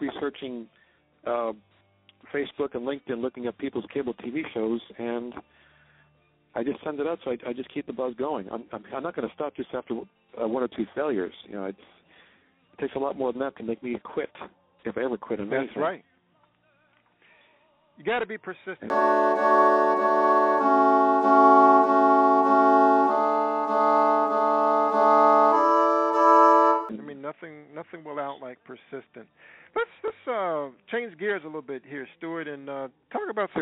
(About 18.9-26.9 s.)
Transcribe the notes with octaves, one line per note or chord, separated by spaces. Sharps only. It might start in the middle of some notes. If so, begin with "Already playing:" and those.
Already playing: A3 D4 F#4 C#5
A3 D4 F#4 C#5
A3 D4 F#4 C#5
A3 C#4 F#4
A3 C#4 F#4
A3 C#4 F#4
A3 C#4 F#4
A3 D4 G#4
A3 D4 G#4
A3 D4 G#4
A3 D4 G#4
E4 A4 D5
E4 A4 D5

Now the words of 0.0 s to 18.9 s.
researching uh, Facebook and LinkedIn, looking at people's cable TV shows, and I just send it out. So I, I just keep the buzz going. I'm, I'm, I'm not going to stop just after uh, one or two failures. You know, it's, it takes a lot more than that to make me quit, if I ever quit. That's anything. right. You got to be persistent.